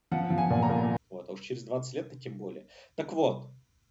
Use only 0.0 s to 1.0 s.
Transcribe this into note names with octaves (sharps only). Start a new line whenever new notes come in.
F3 F#5
F3
G#5
A#2
A#5
A#2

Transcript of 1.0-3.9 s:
Вот, а уж через 20 лет-то тем более. Так вот,